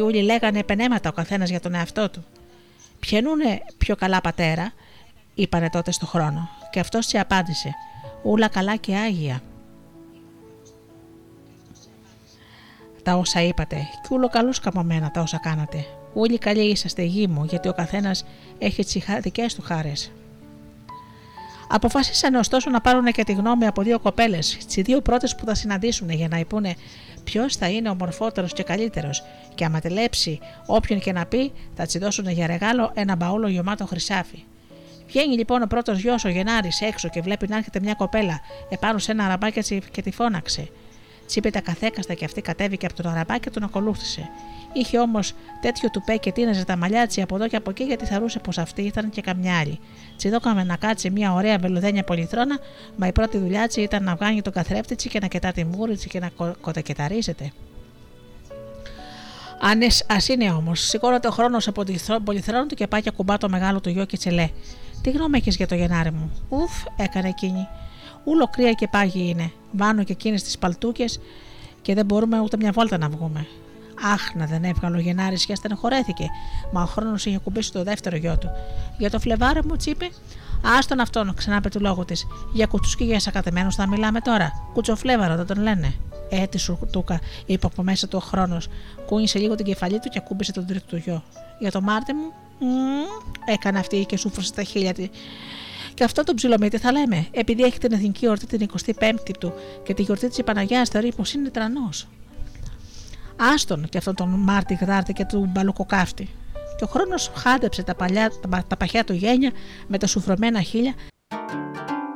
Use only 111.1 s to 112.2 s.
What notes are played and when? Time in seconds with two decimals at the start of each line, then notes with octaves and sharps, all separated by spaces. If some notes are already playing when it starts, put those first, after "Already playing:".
111.31 A3 D#4 F#4 A#4 D5 D#5
111.49 D3 F#3 C5
111.74 E4 G4 A#4 D5
111.88 C#4 D4 F4 B4 C5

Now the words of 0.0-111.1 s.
όλοι λέγανε επενέματα ο καθένας για τον εαυτό του. Πιανούνε πιο καλά πατέρα, είπανε τότε στο χρόνο, και αυτός τσι απάντησε, Ούλα καλά και άγια. Τα όσα είπατε, και ούλο καλούς καμωμένα τα όσα κάνατε. Όλοι καλοί είσαστε γη μου, γιατί ο καθένας έχει τις δικές του χάρες. Αποφάσισαν ωστόσο να πάρουν και τη γνώμη από δύο κοπέλες, τις δύο πρώτες που θα συναντήσουν για να υπούνε ποιος θα είναι ο μορφότερος και καλύτερος, και άμα τελέψει όποιον και να πει, θα τσι δώσουν για ρεγάλο ένα μπαούλο γεμάτο χρυσάφι. Βγαίνει λοιπόν ο πρώτος γιος ο Γενάρης έξω και βλέπει να έρχεται μια κοπέλα επάνω σε ένα αραμπάκι τσι- και τη φώναξε. Τσίπε τα καθέκαστα και αυτή κατέβηκε από τον αραμπάκι και τον ακολούθησε. Είχε όμως τέτοιο τουπέ και τίναζε τα μαλλιά τσι από εδώ και από εκεί γιατί θεωρούσε πως αυτή ήταν και καμιά άλλη. Τσι δώκαμε να κάτσει μια ωραία βελουδένια πολυθρόνα, μα η πρώτη δουλειά τσι ήταν να βγάνει τον καθρέφτη τσι και να κετά τη μούρη τσι και να κο- κοτακεταρίζεται. Αν ας είναι όμως, σηκώνεται ο χρόνος από τη θρό- πολυθρόνα του και πάει και ακουμπά το μεγάλο του γιο και τσελέ. Τι γνώμη έχεις για το Γενάρη μου; Ουφ, έκανε εκείνη. Ούλο κρύα και πάγι είναι. Βάνω και εκείνες τις παλτούκες και δεν μπορούμε ούτε μια βόλτα να βγούμε. Αχ, να δεν έβγαλε ο Γενάρης και στενοχωρέθηκε, μα ο χρόνος είχε κουμπίσει το δεύτερο γιο του. Για το φλεβάρε μου, τσίπε. Άστον αυτόν, ξανά είπε του λόγου της. Για κουτσούσκι για σακατεμένου θα μιλάμε τώρα. Κουτσοφλέβαρο δεν τον λένε. Ε, τη σου τούκα, είπε από μέσα του ο χρόνος. Κούνησε λίγο την κεφαλή του και ακούμπησε τον τρίτο του γιο. Για το Μάρτι μου, μμμ, έκανε αυτή και σούφρωσε τα χείλια τη. Και αυτό το ψιλομί τι θα λέμε, επειδή έχει την εθνική εορτή την 25η του και τη γιορτή της Παναγιά θεωρεί πως είναι τρανός. Άστον και αυτόν τον Μάρτι Γδάρτη και του μπαλοκοκάφτη. Και ο χρόνος χάντεψε τα, παλιά, τα, τα παχιά του γένια με τα σουφρωμένα χείλια,